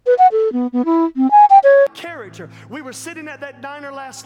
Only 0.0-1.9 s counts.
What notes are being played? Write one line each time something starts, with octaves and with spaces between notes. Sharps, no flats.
B4
F#5
A4
B3
B3
E4
C4
G#5
G5
C#5